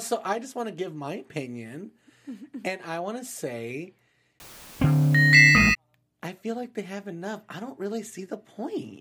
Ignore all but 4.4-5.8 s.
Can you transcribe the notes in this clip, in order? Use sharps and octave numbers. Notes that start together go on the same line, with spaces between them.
D3 C4
A#6
B6 C7 E7
A1 G#3 A#3 D#6 C7 D#7